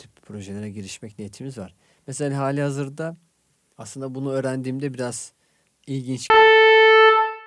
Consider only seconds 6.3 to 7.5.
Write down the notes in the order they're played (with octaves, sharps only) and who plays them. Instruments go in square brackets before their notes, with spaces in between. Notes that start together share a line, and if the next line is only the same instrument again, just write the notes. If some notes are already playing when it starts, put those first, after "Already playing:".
Already playing: [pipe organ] A4